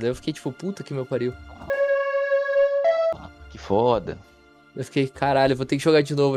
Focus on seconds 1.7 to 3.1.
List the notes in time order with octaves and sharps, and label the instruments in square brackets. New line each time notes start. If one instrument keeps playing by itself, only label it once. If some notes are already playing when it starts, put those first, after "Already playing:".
Already playing: [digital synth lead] C#5
E5